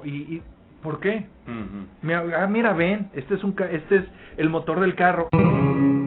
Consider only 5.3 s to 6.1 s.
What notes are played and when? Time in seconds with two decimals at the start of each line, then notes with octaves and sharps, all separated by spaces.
5.33 E3
5.39 G3
5.44 F3
5.50 C#3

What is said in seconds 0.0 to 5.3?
¿Y, y por qué? Mira, ah, mira, ven, este es un ca- este es el motor del carro.